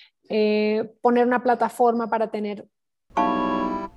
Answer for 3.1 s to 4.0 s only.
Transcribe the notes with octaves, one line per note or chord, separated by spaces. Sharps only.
B1 G3 E4 C#5 F5 A5 C#6